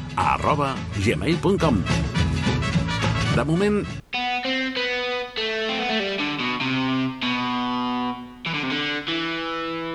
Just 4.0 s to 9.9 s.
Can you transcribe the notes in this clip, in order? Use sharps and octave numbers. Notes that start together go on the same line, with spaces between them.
B3
C4
B3
A3
C4
B3
A3
G3
D3
B2
C3
B2
E3
D3
C3
D3
E3